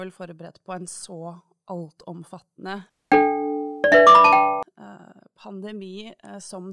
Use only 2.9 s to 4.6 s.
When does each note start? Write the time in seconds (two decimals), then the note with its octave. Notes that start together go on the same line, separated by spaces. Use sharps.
3.12 D4 A4 G5
3.84 D5
3.92 D4 B4 E5
4.07 D6
4.15 B5
4.24 A5
4.33 G5